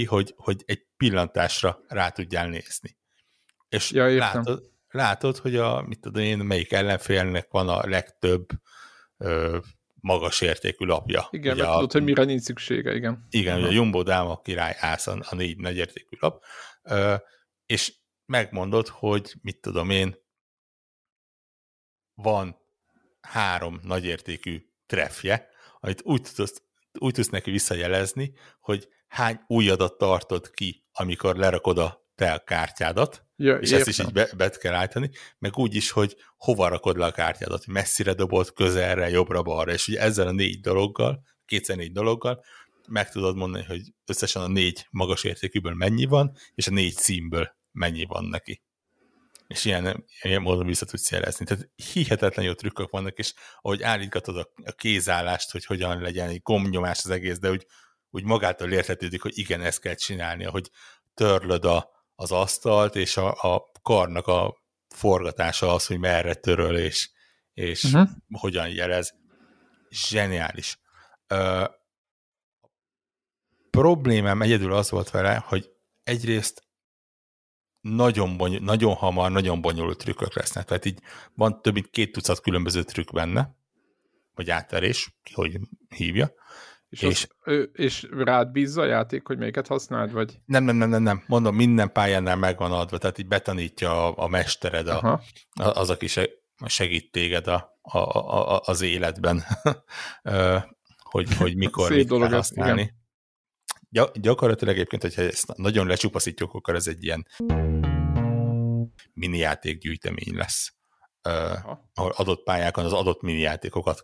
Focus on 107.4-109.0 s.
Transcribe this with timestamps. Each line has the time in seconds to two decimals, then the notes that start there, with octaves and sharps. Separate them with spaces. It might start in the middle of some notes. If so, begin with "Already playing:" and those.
Already playing: A#3
107.49 D#2
107.83 C#3
108.16 A#2